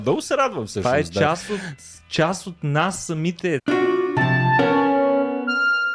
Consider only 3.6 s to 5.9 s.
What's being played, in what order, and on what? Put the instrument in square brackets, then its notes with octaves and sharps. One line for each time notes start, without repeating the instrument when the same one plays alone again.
[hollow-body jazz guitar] D4 F4 F#4
[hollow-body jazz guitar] C3 F3 [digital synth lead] A5
[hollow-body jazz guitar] B3 A#4 F#5 [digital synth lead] C#4
[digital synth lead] F6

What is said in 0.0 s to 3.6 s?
Много се радвам всъщност. Това е част от, част от нас самите.